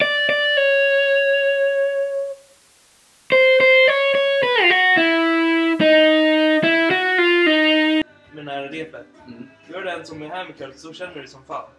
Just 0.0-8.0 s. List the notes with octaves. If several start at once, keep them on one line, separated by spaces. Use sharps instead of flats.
D5
D5
C#5
C5
C5
C#5
C#5
B4
F4
F#4
E4
D#4
E4
F#4
F4
D#4